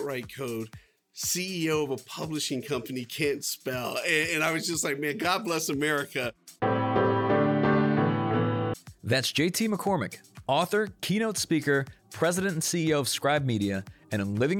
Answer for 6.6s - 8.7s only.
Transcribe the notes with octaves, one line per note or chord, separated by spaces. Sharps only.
A2 G3 C4 G4
A2 G3 C4 G4
D3 A3 D4 G4
D3 A3 D4 G4
A2 E3 B3
A2 E3 B3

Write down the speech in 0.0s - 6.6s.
write code. CEO of a publishing company can't spell. And, and I was just like, man, God bless America.